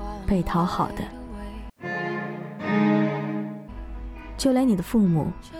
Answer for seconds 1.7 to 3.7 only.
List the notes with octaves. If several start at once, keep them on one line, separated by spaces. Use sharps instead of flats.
D3 F3 G#3 F4
D3 G#3 D#4